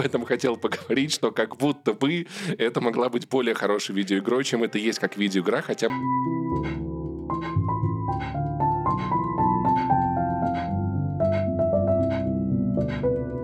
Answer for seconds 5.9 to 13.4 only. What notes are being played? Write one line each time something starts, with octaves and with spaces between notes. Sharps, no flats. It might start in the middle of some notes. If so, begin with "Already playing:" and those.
Already playing: C3 B5
C3
E3
D2
E3
E3
E3 C6
A1
B5
A1
D2 G5
D3 F5
D3 A5
B1 C6
E3 B5
B1 A5
C3 A5
F1 G5
E3 F5
F2 F5
G1
D3
G1 E5
F2
E5
G1 D5
E5
C2
C2
B2
D2 D5
C3 B4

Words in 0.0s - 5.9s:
этом хотел поговорить, что как будто бы это могла быть более хорошей видеоигрой, чем это есть как видеоигра, хотя